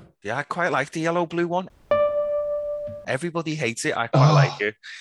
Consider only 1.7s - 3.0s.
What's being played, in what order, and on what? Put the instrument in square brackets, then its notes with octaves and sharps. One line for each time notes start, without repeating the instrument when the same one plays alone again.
[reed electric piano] D5